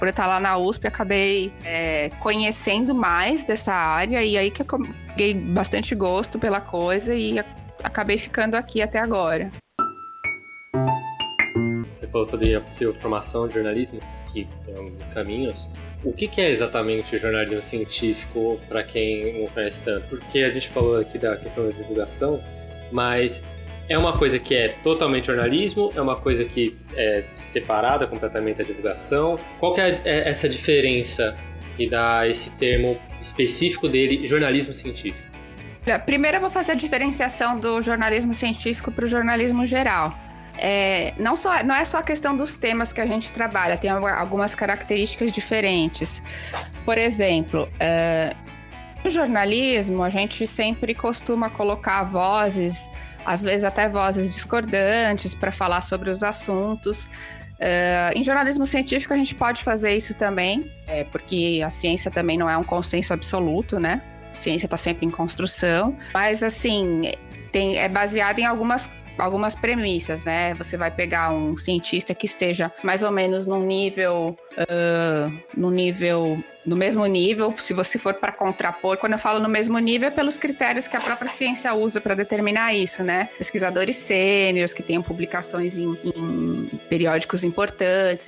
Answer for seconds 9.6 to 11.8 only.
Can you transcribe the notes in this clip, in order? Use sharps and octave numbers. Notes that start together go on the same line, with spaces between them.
E6
C#7
C3
A5
F7
C7
A#2